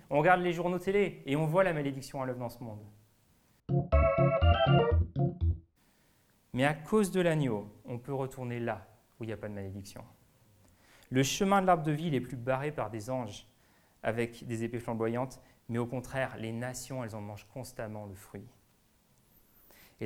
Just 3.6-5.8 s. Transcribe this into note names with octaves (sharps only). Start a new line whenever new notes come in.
C#3 F3
D2 C#5 E5
C#3 F3
E2 D5 F5
E5 G5
C#3 F3 D5 F5
A#4 D5
E2
C#3 F3
E2